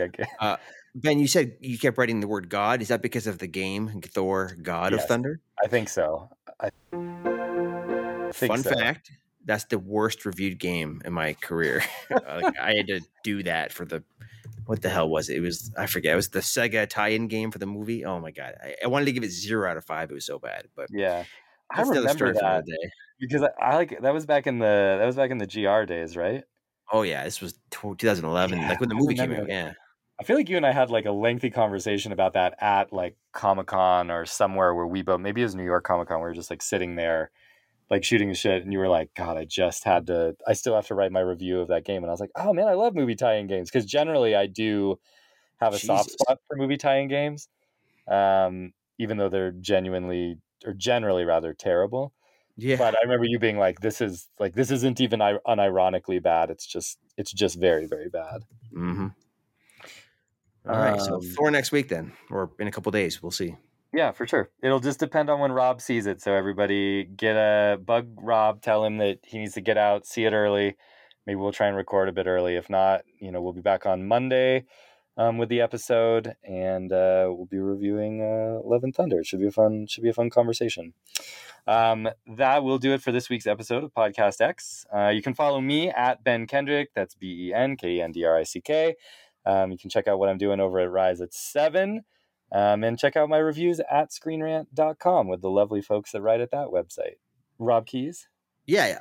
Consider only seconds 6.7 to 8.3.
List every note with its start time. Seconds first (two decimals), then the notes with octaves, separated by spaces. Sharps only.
6.93 F3
7.25 A#3 F4 C5
7.57 F3
7.89 A#3 F4 C5